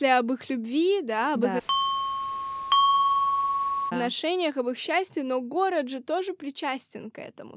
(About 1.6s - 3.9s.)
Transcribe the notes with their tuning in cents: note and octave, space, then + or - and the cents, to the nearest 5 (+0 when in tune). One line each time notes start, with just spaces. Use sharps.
C#6 -30
C#6 +0